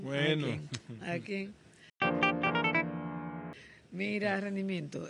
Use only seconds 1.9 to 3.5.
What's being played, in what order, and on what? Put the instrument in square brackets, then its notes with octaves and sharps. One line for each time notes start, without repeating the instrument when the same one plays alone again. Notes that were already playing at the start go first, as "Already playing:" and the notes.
[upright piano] E2 D3 F3 A#3 D4 [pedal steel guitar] G4
[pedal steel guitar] G4
[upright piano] E2 D3 F3 A#3 D4 [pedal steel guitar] G4
[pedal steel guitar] A#4
A4
E4